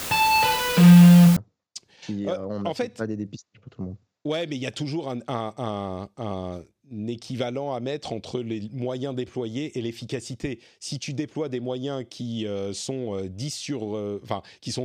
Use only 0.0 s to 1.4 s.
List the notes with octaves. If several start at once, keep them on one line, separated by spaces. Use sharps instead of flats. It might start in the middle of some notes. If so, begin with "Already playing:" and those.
A5
B4
F3